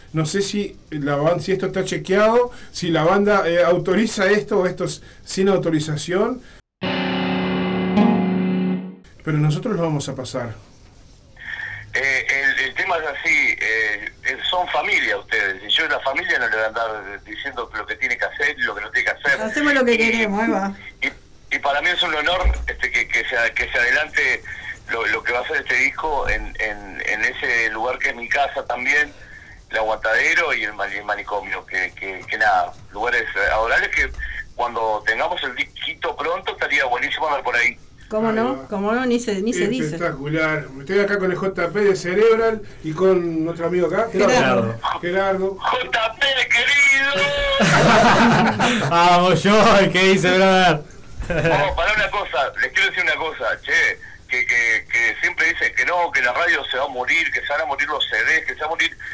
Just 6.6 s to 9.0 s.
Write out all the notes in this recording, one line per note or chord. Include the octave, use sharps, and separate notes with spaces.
F#3 C4 D4
G#3 A#3